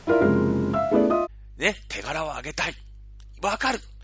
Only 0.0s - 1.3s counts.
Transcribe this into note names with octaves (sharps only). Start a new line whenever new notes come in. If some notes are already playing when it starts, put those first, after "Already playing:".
E4 F4 A#4 D5 E5
F#1 C3 F3 G#3 C#4 A#4
E5 F5 E6
A3 B3 C#4 E4 G#4 D5
F4 D#5 E5 D#6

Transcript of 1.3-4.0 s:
ね、手柄を上げたい。わかる。